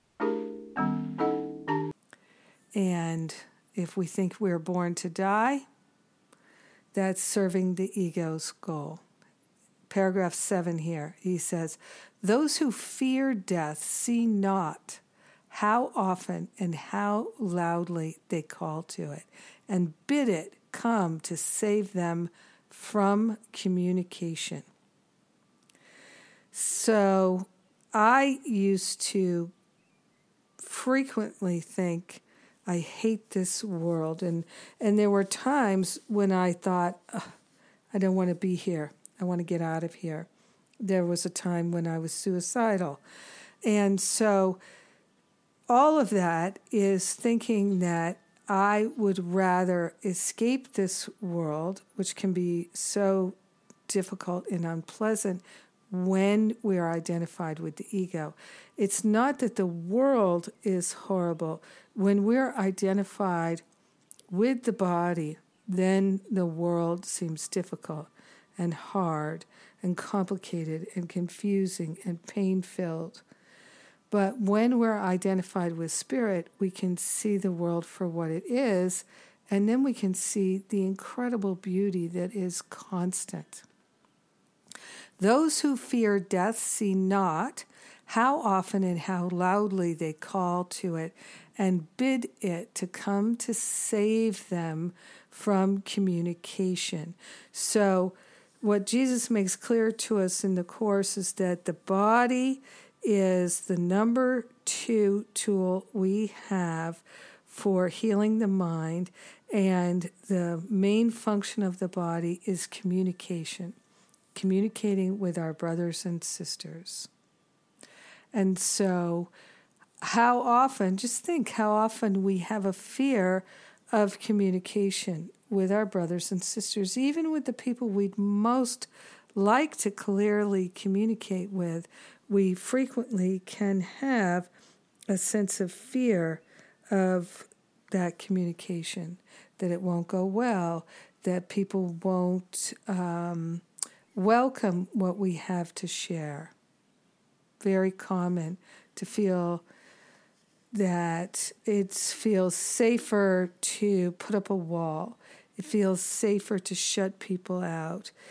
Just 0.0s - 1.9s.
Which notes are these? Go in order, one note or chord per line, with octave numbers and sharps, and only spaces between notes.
A3 D4 E4 G4 G#4 A#4
D#3 G3 B3 C#4
C#4 D#4 E4 A4 D#5 F#5
D#3 D4 G4 A5 A#5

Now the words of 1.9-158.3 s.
And if we think we're born to die, that's serving the ego's goal. Paragraph 7 here, he says, Those who fear death see not how often and how loudly they call to it and bid it come to save them from communication. So I used to frequently think, I hate this world. And, and there were times when I thought, I don't want to be here. I want to get out of here. There was a time when I was suicidal. And so all of that is thinking that I would rather escape this world, which can be so difficult and unpleasant, when we are identified with the ego. It's not that the world is horrible. When we're identified with the body, then the world seems difficult and hard and complicated and confusing and pain filled. But when we're identified with spirit, we can see the world for what it is, and then we can see the incredible beauty that is constant. Those who fear death see not how often and how loudly they call to it and bid it to come to save them from communication. So, what Jesus makes clear to us in the Course is that the body is the number two tool we have for healing the mind, and the main function of the body is communication communicating with our brothers and sisters. And so, how often, just think how often we have a fear of communication with our brothers and sisters, even with the people we'd most like to clearly communicate with. we frequently can have a sense of fear of that communication, that it won't go well, that people won't um, welcome what we have to share. Very common to feel that it feels safer to put up a wall. It feels safer to shut people out.